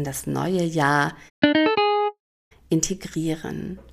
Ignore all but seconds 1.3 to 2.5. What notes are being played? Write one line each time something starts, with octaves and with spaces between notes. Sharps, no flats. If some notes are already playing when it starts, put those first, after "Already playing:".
D4
D#4
A4
G#4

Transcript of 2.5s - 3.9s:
integrieren.